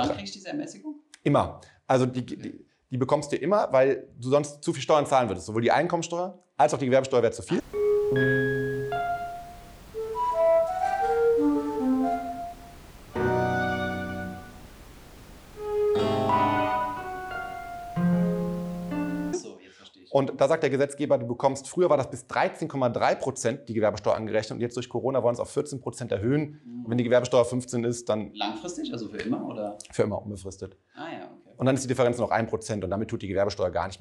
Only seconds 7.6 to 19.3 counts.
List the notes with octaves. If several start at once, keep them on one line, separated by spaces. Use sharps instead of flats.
G#4
C3 G#6
F5
A4
B5
E5
F#5
G5
A#4
D4
A4
C4
F5
F#2 B2 E3 D#4 D5 F#5
G#4
G#2 C3 G#3 A3
D4 D#5 F#5 B5
F#4
F5
F3
G#3
D4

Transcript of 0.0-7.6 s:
Wann kriegst du diese Ermäßigung? Immer. Also die, die, die bekommst du immer, weil du sonst zu viel Steuern zahlen würdest. Sowohl die Einkommensteuer als auch die Gewerbesteuer wäre zu viel.